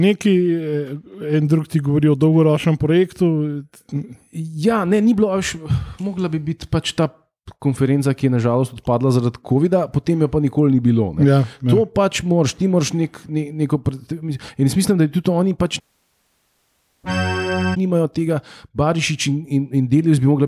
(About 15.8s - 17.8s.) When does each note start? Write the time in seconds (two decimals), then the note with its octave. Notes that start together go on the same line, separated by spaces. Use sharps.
17.06 F#2 F#3 G6 E7